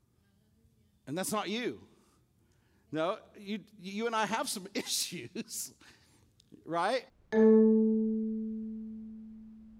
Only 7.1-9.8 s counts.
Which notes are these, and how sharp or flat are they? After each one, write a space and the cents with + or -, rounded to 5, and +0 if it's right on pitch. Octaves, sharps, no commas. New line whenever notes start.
A3 +0 A4 +0 E5 -30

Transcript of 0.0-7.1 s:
And that's not you. No, you, you and I have some issues, right?